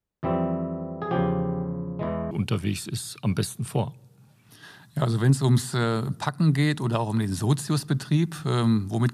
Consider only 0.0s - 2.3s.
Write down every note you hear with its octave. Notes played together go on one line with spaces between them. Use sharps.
F2 E3 G3 C4
G#4
E2 C#3 F3 G4
E2 E3 G#3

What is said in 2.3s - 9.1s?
unterwegs ist, am besten vor? Ja, also wenn es ums äh, Packen geht oder auch um den Soziusbetrieb, ähm, womit